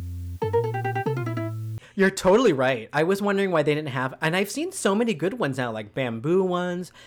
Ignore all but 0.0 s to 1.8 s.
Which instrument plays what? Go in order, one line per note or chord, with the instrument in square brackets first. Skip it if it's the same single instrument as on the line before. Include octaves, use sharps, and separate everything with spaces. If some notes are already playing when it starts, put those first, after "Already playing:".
Already playing: [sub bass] F2
[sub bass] G2 [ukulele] A4
[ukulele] A#4
[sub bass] A#2
[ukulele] A4
G4
G4
G4
[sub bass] C3 [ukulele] A4
[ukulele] F4
[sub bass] A#2 [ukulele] E4
[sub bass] A2 [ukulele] E4